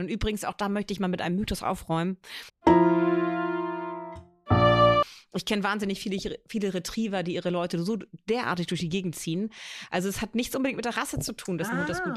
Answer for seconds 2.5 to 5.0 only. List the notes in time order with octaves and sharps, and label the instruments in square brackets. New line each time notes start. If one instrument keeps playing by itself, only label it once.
[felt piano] F3 E4 A#5 [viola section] F4
[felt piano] A#1 [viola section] D5